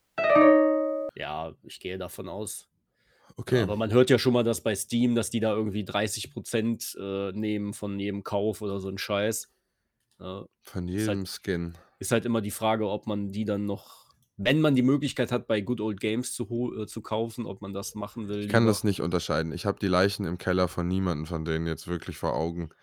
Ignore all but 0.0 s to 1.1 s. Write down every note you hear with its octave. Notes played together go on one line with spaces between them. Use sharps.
E5
D#5
D5
D#4
C#5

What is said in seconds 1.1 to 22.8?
ich gehe davon aus. Okay. Aber man hört ja schon mal, dass bei Steam, dass die da irgendwie 30% äh, nehmen von jedem Kauf oder so ein Scheiß. Äh, Von ist jedem halt- Skin. ist halt immer die Frage, ob man die dann noch, wenn man die Möglichkeit hat, bei Good Old Games zu, äh, zu kaufen, ob man das machen will. Ich kann lieber. das nicht unterscheiden. Ich habe die Leichen im Keller von niemandem von denen jetzt wirklich vor Augen.